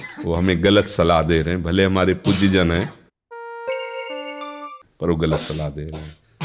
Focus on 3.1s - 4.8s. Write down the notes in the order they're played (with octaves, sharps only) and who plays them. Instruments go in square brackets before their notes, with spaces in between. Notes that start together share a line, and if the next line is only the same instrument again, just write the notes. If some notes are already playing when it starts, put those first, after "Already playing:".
[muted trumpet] A#4
[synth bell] C5 C#7 F7
[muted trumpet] D4
[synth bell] D6